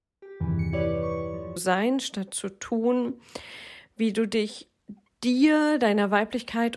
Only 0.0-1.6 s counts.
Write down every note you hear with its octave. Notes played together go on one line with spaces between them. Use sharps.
G4
E2 G2 C3 D#3 E3
C#7
E4 G4 B4 C#5 D5
C#6
F3